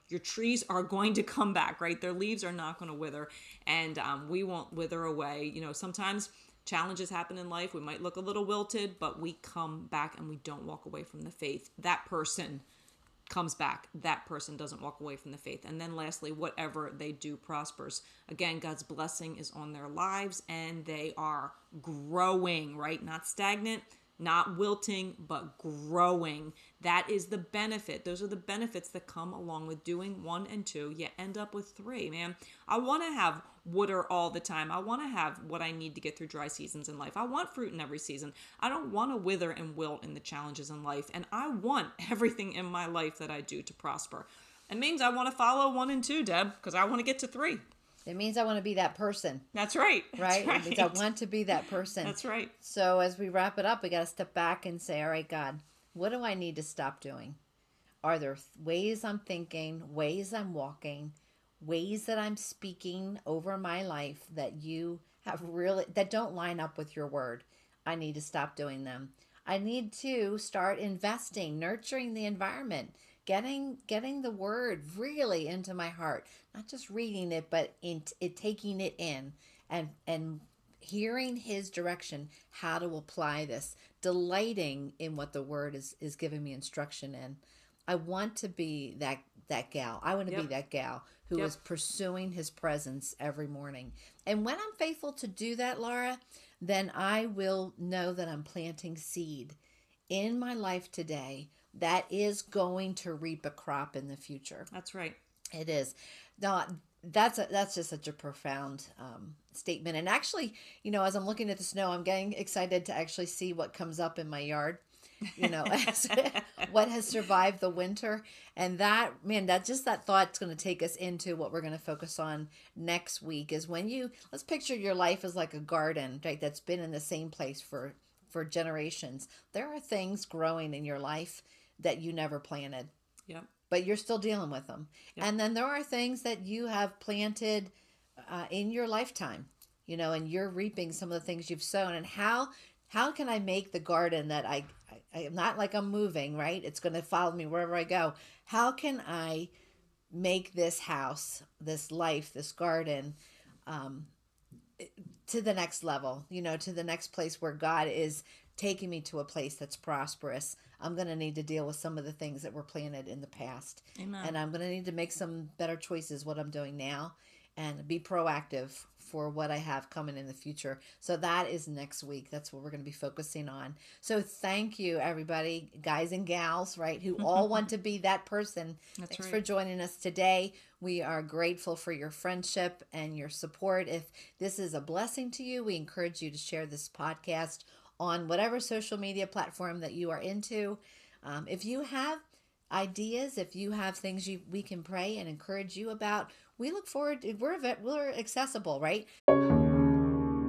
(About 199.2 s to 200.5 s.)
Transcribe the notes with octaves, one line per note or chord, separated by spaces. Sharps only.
C#3 C#5
D#2
C#3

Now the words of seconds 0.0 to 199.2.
Your trees are going to come back, right? Their leaves are not going to wither, and um, we won't wither away. You know, sometimes challenges happen in life. We might look a little wilted, but we come back and we don't walk away from the faith. That person comes back. That person doesn't walk away from the faith. And then lastly, whatever they do prospers. Again, God's blessing is on their lives and they are growing, right? Not stagnant, not wilting, but growing. That is the benefit. Those are the benefits that come along with doing one and two. You end up with three, man. I want to have water all the time. I want to have what I need to get through dry seasons in life. I want fruit in every season. I don't want to wither and wilt in the challenges in life. And I want everything in my life that I do to prosper. It means I want to follow one and two, Deb, because I want to get to three. It means I want to be that person. That's right. Right? That's It means I want to be that person. That's right. So as we wrap it up, we got to step back and say, all right, God, what do I need to stop doing? Are there ways I'm thinking, ways I'm walking, ways that I'm speaking over my life that you have really, that don't line up with your word? I need to stop doing them. I need to start investing, nurturing the environment, getting getting the word really into my heart, not just reading it, but in it taking it in and and hearing his direction how to apply this delighting in what the word is is giving me instruction in. I want to be that that gal. I want to be that gal who Yep. is pursuing his presence every morning. And when i'm faithful to do that laura then i will know that i'm planting seed in my life today that is going to reap a crop in the future That's right. it is. No, that's a, that's just such a profound um, statement. And actually, you know, as I'm looking at the snow, I'm getting excited to actually see what comes up in my yard. You know, as, what has survived the winter, and that man, that just that thought's going to take us into what we're going to focus on next week. Is when you let's picture your life as like a garden, right? That's been in the same place for for generations. There are things growing in your life that you never planted Yep. but you're still dealing with them. And then there are things that you have planted uh, in your lifetime, you know, and you're reaping some of the things you've sown. And how how can I make the garden that I, I I am not like I'm moving, right? It's going to follow me wherever I go. How can I make this house, this life, this garden um, to the next level, you know, to the next place where God is taking me to a place that's prosperous. I'm going to need to deal with some of the things that were planted in the past. Amen. And I'm going to need to make some better choices what I'm doing now and be proactive for what I have coming in the future. So that is next week. That's what we're going to be focusing on. So thank you everybody, guys and gals, right, who all want to be that person. That's Thanks right. for joining us today. We are grateful for your friendship and your support. If this is a blessing to you, we encourage you to share this podcast on whatever social media platform that you are into. Um, if you have ideas, if you have things you we can pray and encourage you about, we look forward to, we're we're accessible, right?